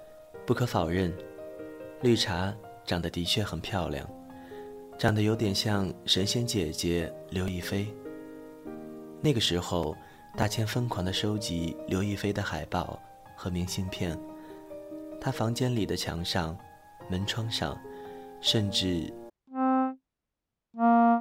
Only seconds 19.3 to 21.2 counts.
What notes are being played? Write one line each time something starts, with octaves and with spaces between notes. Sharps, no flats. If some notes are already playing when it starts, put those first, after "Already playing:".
C4
A#3